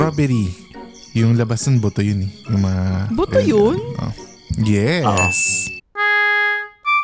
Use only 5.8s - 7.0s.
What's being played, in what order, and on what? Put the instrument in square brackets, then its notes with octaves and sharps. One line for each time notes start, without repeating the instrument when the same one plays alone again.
[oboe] G#4
D6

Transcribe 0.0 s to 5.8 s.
strawberry. Yung labas ng buto yun eh. Yung mga... Buto yun? Oh. Yes.